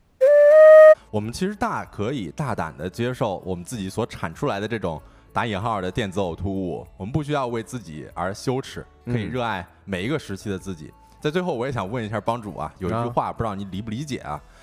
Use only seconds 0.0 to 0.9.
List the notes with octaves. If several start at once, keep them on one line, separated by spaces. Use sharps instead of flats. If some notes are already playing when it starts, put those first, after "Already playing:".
C5
D5
D#5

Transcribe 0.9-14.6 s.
我们其实大可以大胆的接受我们自己所产出来的这种打引号的电子呕吐物，我们不需要为自己而羞耻，可以热爱每一个时期的自己。在最后，我也想问一下帮主啊，有一句话不知道你理不理解啊，